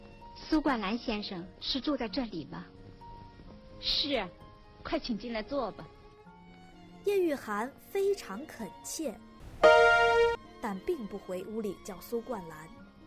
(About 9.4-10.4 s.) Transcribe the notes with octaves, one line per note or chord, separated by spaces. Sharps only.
A#4 D#5 F5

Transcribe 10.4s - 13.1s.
但并不回屋里叫苏冠兰。